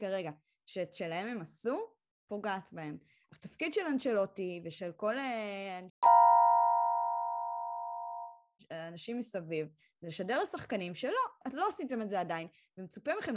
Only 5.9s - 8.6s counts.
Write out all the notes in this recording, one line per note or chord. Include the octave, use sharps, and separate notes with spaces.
F5 G5 A#5 B5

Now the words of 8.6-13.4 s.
האנשים מסביב זה לשדר לשחקנים שלא, את לא עשיתם את זה עדיין, ומצופה מכם